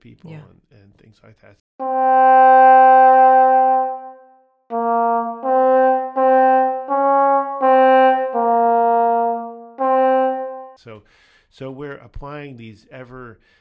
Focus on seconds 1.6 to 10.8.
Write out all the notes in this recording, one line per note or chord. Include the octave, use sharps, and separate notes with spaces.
C4
A#3
C4
C4
C#4
C4
A#3
C4